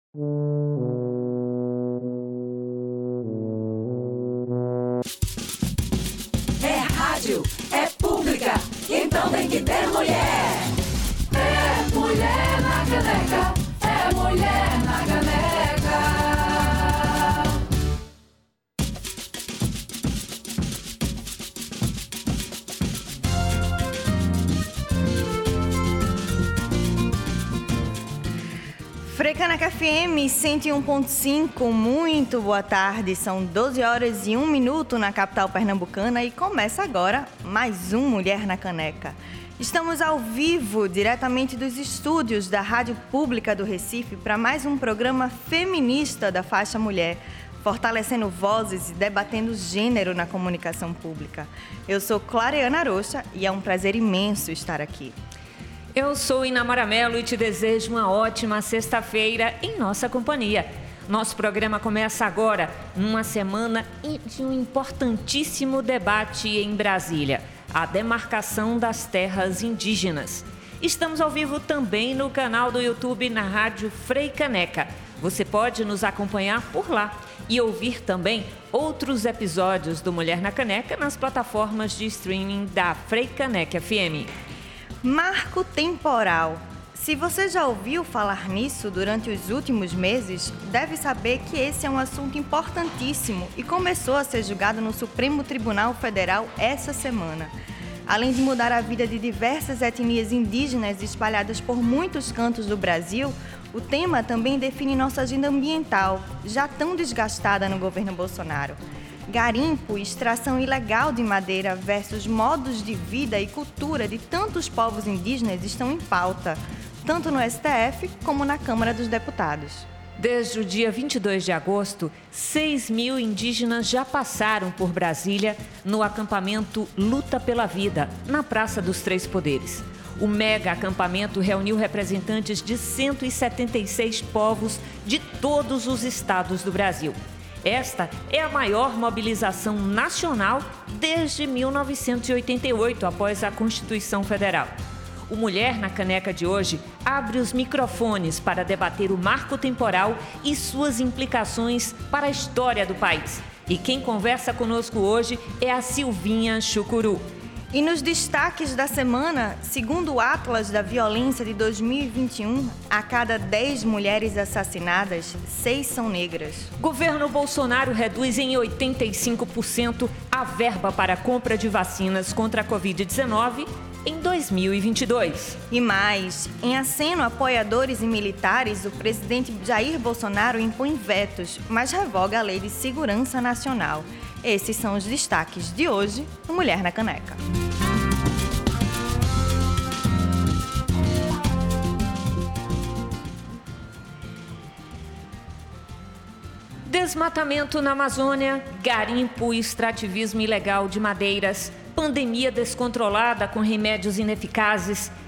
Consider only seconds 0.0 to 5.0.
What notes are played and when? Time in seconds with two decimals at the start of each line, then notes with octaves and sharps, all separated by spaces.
0.17 D3
0.77 B2
2.01 B2
3.24 A2
3.85 B2
4.47 B2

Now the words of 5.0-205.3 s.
É rádio, é pública, então tem que ter mulher. É mulher na caneca, é mulher na caneca. Frecaneca FM 101.5, muito boa tarde. São 12 horas e 1 minuto na capital pernambucana e começa agora mais um Mulher na Caneca. Estamos ao vivo, diretamente dos estúdios da Rádio Pública do Recife, para mais um programa feminista da faixa mulher, fortalecendo vozes e debatendo gênero na comunicação pública. Eu sou Clareana Rocha e é um prazer imenso estar aqui. Eu sou Inamara Melo e te desejo uma ótima sexta-feira em nossa companhia. Nosso programa começa agora, numa semana de um importantíssimo debate em Brasília, a demarcação das terras indígenas. Estamos ao vivo também no canal do YouTube na Rádio Frei Caneca. Você pode nos acompanhar por lá e ouvir também outros episódios do Mulher na Caneca nas plataformas de streaming da Frei Caneca FM. Marco temporal. Se você já ouviu falar nisso durante os últimos meses, deve saber que esse é um assunto importantíssimo e começou a ser julgado no Supremo Tribunal Federal essa semana. Além de mudar a vida de diversas etnias indígenas espalhadas por muitos cantos do Brasil, o tema também define nossa agenda ambiental, já tão desgastada no governo Bolsonaro. Garimpo e extração ilegal de madeira versus modos de vida e cultura de tantos povos indígenas estão em pauta, tanto no STF como na Câmara dos Deputados. Desde o dia 22 de agosto, 6 mil indígenas já passaram por Brasília no acampamento Luta pela Vida, na Praça dos Três Poderes. O mega acampamento reuniu representantes de 176 povos de todos os estados do Brasil. Esta é a maior mobilização nacional desde 1988, após a Constituição Federal. O Mulher na Caneca de hoje abre os microfones para debater o marco temporal e suas implicações para a história do país. E quem conversa conosco hoje é a Silvinha Chucuru. E nos destaques da semana, segundo o Atlas da Violência de 2021, a cada 10 mulheres assassinadas, 6 são negras. Governo Bolsonaro reduz em 85% a verba para a compra de vacinas contra a Covid-19 em 2022. E mais, em aceno a apoiadores e militares, o presidente Jair Bolsonaro impõe vetos, mas revoga a Lei de Segurança Nacional. Esses são os destaques de hoje no Mulher na Caneca. Desmatamento na Amazônia, garimpo e extrativismo ilegal de madeiras, pandemia descontrolada com remédios ineficazes,